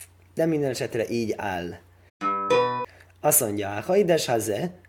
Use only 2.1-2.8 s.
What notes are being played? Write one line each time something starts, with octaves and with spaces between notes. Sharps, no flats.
G2
B2 B4